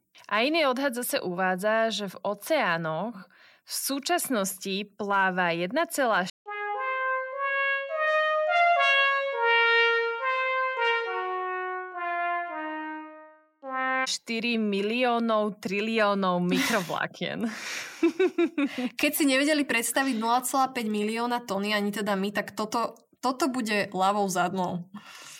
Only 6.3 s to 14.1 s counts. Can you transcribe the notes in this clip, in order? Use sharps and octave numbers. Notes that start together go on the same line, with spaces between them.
G#4
C5
C#5
D#5
F5
C#5
A#4
C5
A#4
F#4
F4
D#4
C4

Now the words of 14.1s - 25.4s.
miliónov triliónov mikrovlákien. Keď si nevedeli predstaviť 0,5 milióna tony, ani teda my, tak toto, toto bude ľavou zadnou.